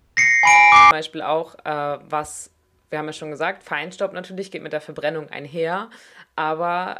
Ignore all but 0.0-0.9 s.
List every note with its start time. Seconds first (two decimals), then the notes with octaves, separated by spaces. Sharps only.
0.17 A#6 C7 C#7
0.43 G#5 B5 D7
0.72 D6 C7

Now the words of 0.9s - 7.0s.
Beispiel auch, äh, was wir haben ja schon gesagt, Feinstaub natürlich geht mit der Verbrennung einher, aber